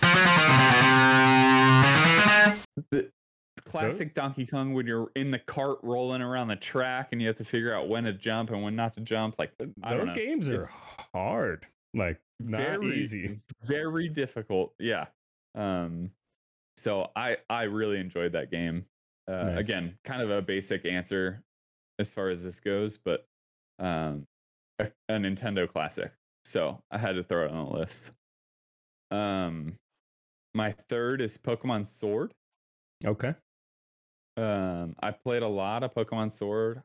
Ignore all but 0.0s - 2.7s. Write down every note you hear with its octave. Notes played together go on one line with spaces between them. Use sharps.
F3
F#3
F3
D#3
C3
C3
B2
C3
C#3
D#3
E3
G#3
G#3